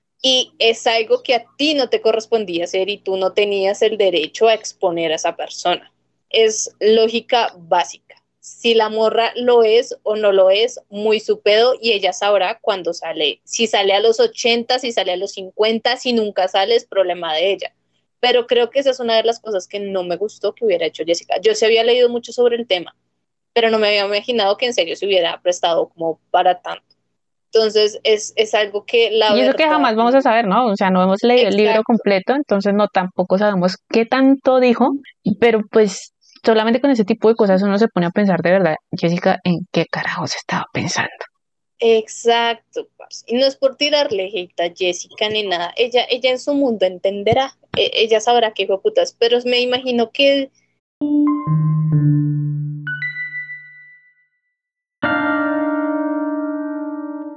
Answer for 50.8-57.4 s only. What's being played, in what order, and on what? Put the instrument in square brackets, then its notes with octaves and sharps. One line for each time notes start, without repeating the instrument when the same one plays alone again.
[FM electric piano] D4
C6
D#3
D3
F#6
B6
[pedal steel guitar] D4 D#4 F5